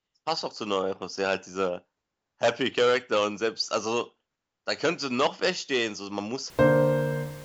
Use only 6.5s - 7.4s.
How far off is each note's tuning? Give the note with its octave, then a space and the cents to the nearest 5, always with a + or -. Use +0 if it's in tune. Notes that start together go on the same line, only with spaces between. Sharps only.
D3 +0 A#3 +0 C5 +0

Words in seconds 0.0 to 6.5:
passt doch zu No Way Jose halt dieser Happy Character und selbst, also da könnte noch wer stehen. So, man muss